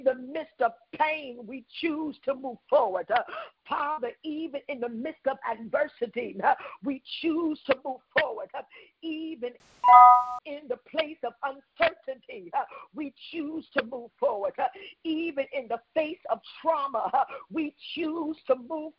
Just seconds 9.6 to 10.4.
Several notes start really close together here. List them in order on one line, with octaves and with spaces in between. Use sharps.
B5 F#5 D#6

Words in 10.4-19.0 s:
in the place of uncertainty, we choose to move forward. Even in the face of trauma, we choose to move